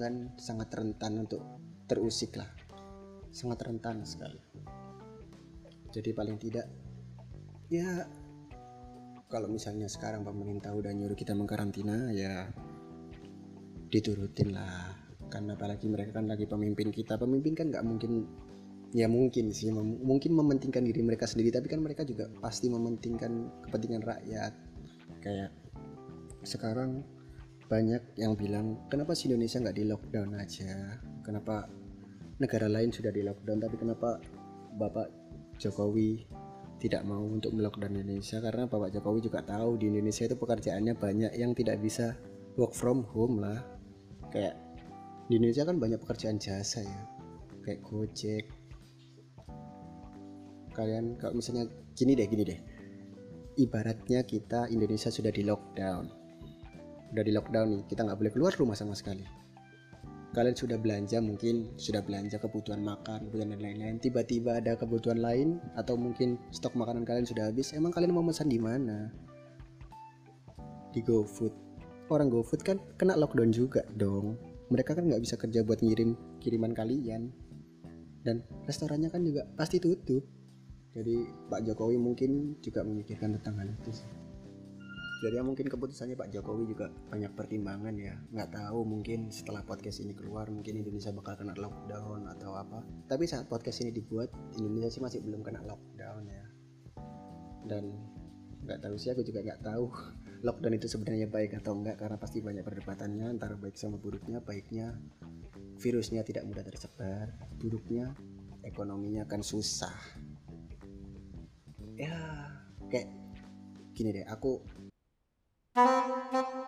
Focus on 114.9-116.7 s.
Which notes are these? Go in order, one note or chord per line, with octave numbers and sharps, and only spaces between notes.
B3
C4
C4